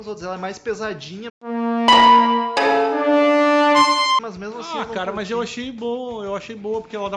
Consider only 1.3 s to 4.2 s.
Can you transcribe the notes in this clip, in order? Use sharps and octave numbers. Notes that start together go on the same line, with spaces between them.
A#3
A#4 B5
C#3 A4
D4
C6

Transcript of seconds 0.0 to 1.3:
as outras. Ela é mais pesadinha,